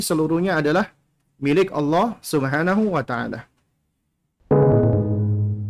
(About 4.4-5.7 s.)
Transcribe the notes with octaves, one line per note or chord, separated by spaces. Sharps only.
D3 G#3 B3
C#3
A2
A2
G#2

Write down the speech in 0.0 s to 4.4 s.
seluruhnya adalah milik Allah Subhanahu wa taala.